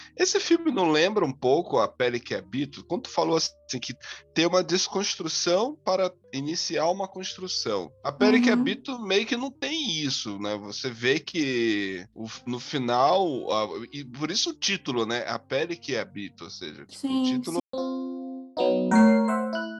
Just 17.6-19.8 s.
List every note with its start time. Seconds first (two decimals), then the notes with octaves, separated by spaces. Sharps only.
17.73 C4 F4
18.57 F#3 B3 D#4
18.91 A3 A#4 C#5 C7
19.28 C5 E5 F#5
19.53 E4 F#6